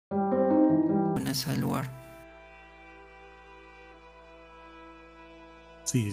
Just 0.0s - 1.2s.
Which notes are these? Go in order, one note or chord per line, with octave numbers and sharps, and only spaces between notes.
G3
C4
D#4
E3
G3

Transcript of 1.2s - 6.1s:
en ese lugar. Sí,